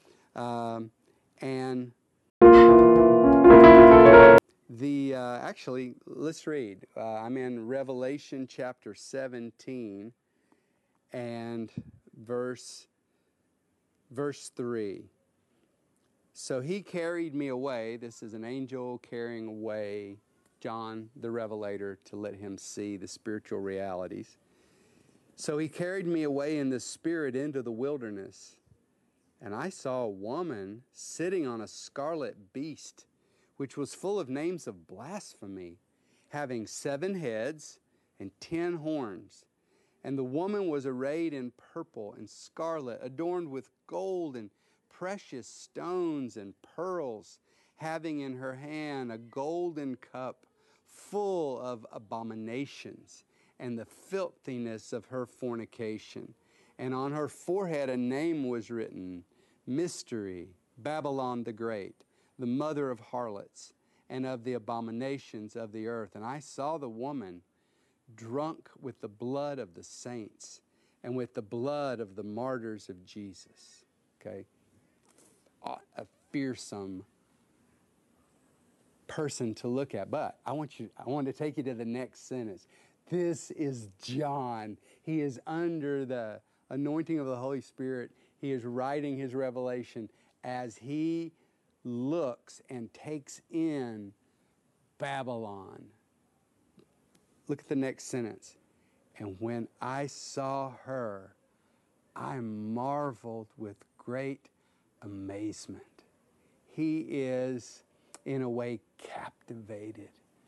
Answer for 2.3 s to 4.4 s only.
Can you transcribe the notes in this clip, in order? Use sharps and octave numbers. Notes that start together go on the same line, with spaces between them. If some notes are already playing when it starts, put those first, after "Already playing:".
A#3 F4
E3
E3
C#4
F4
A#3 E4
E4
E3 F4
A4
E3 C#5
A#4
C#5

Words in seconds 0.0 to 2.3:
Um, and